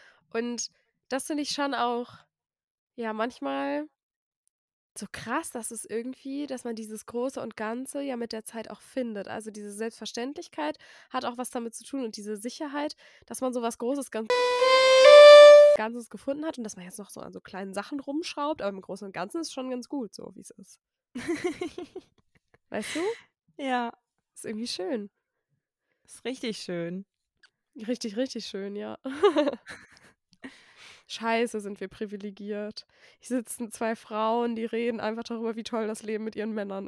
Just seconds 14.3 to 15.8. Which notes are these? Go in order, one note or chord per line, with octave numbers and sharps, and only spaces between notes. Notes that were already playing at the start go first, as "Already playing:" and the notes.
Already playing: B4
C5
D5